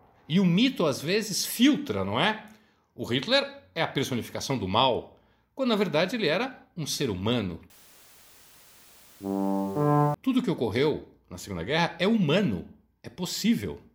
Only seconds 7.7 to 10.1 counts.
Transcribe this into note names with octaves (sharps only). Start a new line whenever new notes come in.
G2
D3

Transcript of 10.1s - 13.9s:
Tudo que ocorreu na Segunda Guerra é humano, é possível,